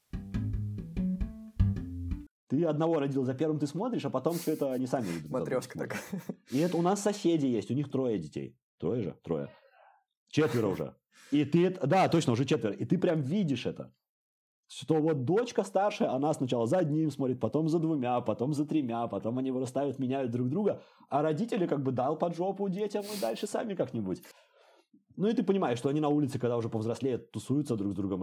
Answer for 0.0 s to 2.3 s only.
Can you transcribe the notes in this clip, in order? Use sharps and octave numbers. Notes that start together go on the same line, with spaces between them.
G2
G#1
G#2
E3
F#3
A3
G2
F2
D4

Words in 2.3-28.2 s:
Ты одного родил, за первым ты смотришь, а потом все это они сами идут. Матрешка такая. И это у нас соседи есть, у них трое детей. Трое же? Трое. Четверо уже. И ты, да, точно, уже четверо. И ты прям видишь это. Что вот дочка старшая, она сначала за одним смотрит, потом за двумя, потом за тремя, потом они вырастают, меняют друг друга, а родители как бы дал под жопу детям и дальше сами как-нибудь. Ну и ты понимаешь, что они на улице, когда уже повзрослеют, тусуются друг с другом,